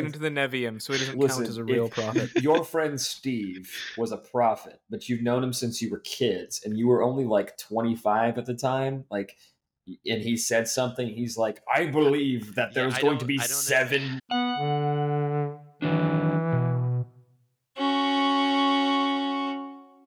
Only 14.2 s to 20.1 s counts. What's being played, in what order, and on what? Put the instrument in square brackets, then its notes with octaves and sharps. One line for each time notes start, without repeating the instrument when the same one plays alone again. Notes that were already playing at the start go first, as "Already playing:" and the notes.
[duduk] B3 [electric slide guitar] F#5
[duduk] D3
[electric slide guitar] D#3 F#3 D4 [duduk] E3
[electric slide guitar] B2
[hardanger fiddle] C#4 F#4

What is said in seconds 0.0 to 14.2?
into the Nevi'im, so he doesn't listen, count as a real if prophet. Your friend Steve was a prophet, but you've known him since you were kids, and you were only like 25 at the time. Like, and he said something. He's like, "I believe that there's I going to be I don't know. seven